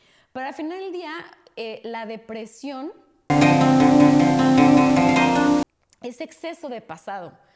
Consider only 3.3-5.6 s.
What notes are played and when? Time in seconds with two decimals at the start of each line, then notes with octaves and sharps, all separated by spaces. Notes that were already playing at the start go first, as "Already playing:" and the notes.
Already playing: D3 C4 F5
3.41 F3 D#5 G5
3.61 C4
3.80 D3
4.00 D3
4.19 F3
4.39 C4
4.58 D3
4.77 D3
4.96 F3
5.09 F5
5.16 A#3 C5 D#5
5.35 D4